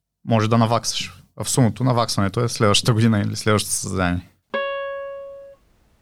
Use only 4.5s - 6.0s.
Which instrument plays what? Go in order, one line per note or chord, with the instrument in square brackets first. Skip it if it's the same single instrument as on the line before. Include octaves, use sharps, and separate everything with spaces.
[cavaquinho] C#5